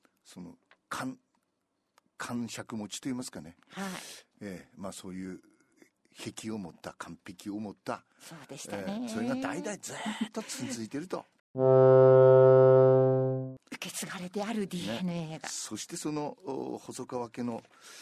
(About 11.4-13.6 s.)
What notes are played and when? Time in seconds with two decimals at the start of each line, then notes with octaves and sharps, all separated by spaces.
11.58 C3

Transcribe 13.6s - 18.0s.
受け継がれてある DNA が、そしてそのお細川家の